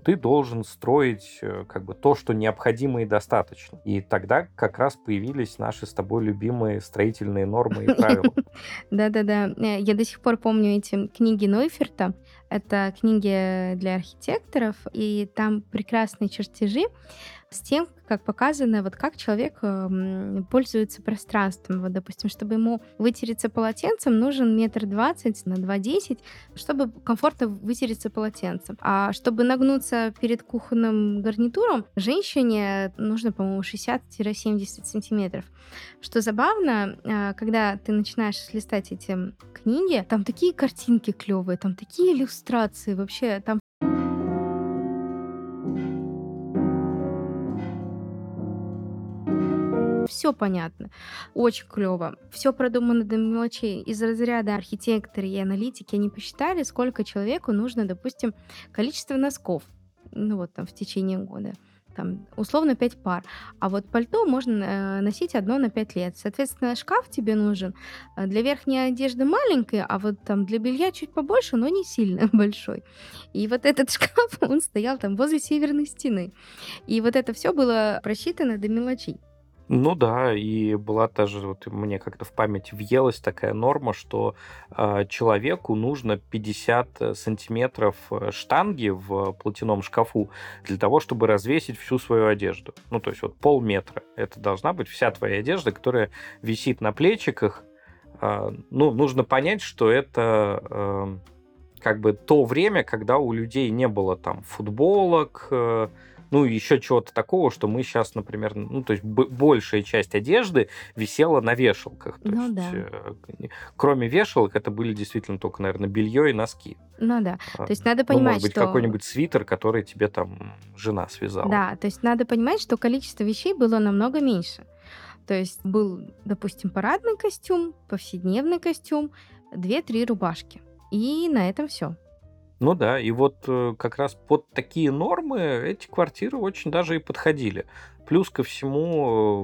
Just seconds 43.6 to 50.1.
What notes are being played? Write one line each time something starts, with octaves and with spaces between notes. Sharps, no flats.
F2 C#3 F3 D#4
F#4
F3 F4
F2 C#3 F3
F2 D#3 F#3
F2 D#3 F#3 D#4
C#4
G#2 F3
G#2 F3
F#2 D#3 F#3 D#4
D#4
A#3 A#4
F#4